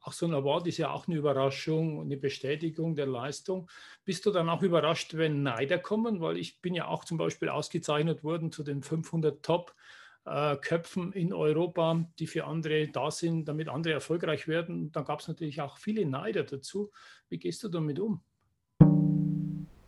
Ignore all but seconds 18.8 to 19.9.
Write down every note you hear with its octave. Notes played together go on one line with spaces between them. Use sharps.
D#3 F#3 D4